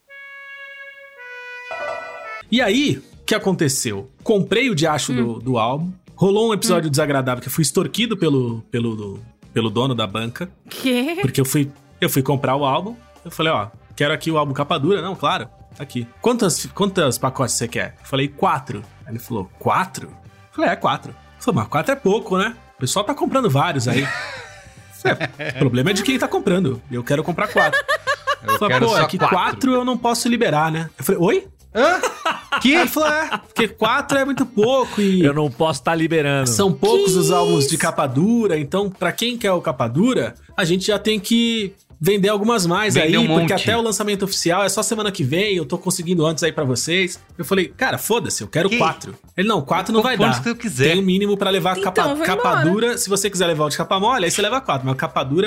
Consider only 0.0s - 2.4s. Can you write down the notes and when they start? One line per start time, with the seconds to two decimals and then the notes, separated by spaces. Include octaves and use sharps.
0.10 C#5
1.18 B4
1.71 E5
1.80 D5
1.88 E5
2.25 A4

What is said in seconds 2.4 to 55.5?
E aí, que aconteceu? Comprei o diacho do, do álbum, rolou um episódio desagradável que eu fui extorquido pelo, pelo, pelo dono da banca, Que? porque eu fui, eu fui comprar o álbum, eu falei, ó, quero aqui o álbum capa dura, não, claro, aqui. Quantas, quantas pacotes você quer? Eu falei, quatro. Aí ele falou, quatro? Eu falei, é, quatro. Eu falei, mas quatro é pouco, né? O pessoal tá comprando vários aí. É, o problema é de quem tá comprando. Eu quero comprar quatro. Eu falei, quero pô, só é que quatro. eu não posso liberar, né? Eu falei, oi? Que? Ele falou, é, porque quatro é muito pouco e Eu não posso estar liberando. são poucos Que os álbuns isso? de capa dura, então pra quem quer o capa dura, a gente já tem que vender algumas mais Vender aí, um porque até o lançamento oficial é só semana que vem, eu tô conseguindo antes aí pra vocês. Eu falei, cara, foda-se, eu quero Que? quatro. Ele, não, quatro não vai dar. que eu quiser. Tem o mínimo pra levar Então, capa, capa embora. dura. Se você quiser levar o de capa mole, aí você leva quatro, mas capa dura